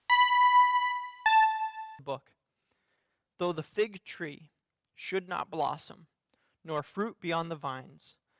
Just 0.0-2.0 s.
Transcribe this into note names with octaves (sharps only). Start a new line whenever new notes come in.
B5
A5